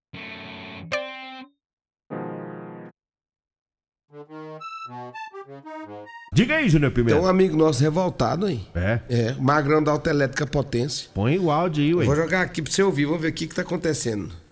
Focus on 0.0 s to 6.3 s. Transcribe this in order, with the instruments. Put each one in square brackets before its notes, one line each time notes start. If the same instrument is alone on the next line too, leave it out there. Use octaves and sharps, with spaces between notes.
[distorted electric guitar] F#2 A3
[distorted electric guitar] C4 [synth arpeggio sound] C5 D5
[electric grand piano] B2 D#3 F3 G#3 B3
[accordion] D3
D#3
E6
B2
A5
G4
C#3
D#4
G#2
A#5